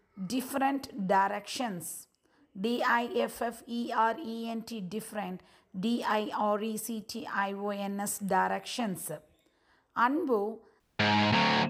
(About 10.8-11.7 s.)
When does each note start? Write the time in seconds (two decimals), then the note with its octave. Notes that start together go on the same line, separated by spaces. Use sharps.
11.00 G#2
11.32 D2 F#3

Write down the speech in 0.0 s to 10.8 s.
different directions. D-I-F-F-E-R-E-N-T different D-I-R-E-C-T-I-O-N-S directions. Anbu